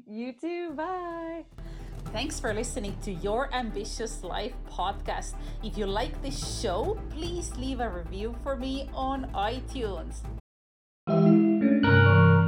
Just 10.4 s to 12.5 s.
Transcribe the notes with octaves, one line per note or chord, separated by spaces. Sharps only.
E3 G#3 G4 E5
E4
A3 C#4 D4
G2 C3 A#4 F#6
E3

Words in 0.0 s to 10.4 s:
You too. Bye. Thanks for listening to Your Ambitious Life podcast. If you like this show, please leave a review for me on iTunes.